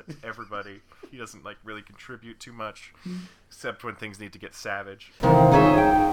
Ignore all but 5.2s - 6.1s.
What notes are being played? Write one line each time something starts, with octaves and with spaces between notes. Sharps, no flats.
C3 D#3 E3 C5 F5
D#4 F4 G#4 C#5 D5 E5
G5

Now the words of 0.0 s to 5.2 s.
at everybody. He doesn't like really contribute too much, except when things need to get savage,